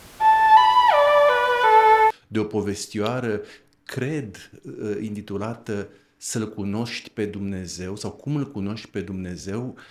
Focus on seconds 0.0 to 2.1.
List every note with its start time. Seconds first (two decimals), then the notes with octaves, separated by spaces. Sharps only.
0.21 A5
0.57 B5
0.93 D5
1.29 B4
1.63 A4